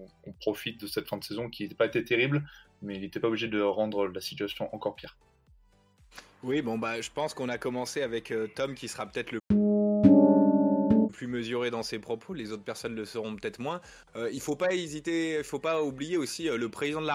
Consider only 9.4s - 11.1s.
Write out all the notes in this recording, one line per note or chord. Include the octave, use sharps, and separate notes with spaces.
G#3
G3 C#4 D4
A3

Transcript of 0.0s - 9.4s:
profite de cette fin de saison qui n'a pas été terrible, mais il n'était pas obligé de rendre la situation encore pire? Oui, bon bah je pense qu'on a commencé avec euh, Tom qui sera peut-être le